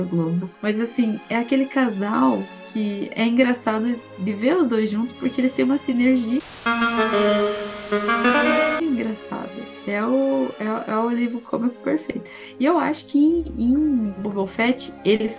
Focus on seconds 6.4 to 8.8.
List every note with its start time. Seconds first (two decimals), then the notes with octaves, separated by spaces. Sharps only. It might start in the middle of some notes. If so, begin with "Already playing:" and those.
6.66 A#3
6.81 A#3
6.98 A3
7.13 G#3
7.92 G#3
8.09 A#3
8.24 B3
8.34 D4
8.45 D#4